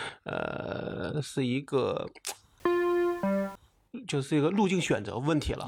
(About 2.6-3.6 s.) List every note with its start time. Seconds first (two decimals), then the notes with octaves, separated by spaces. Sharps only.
2.65 F4
3.23 G3